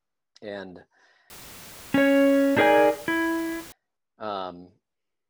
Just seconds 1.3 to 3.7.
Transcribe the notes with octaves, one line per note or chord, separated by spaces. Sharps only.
C#4 C#5
D4 D#4 G#4 A#4 D5 G#5
E4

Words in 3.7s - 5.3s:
um,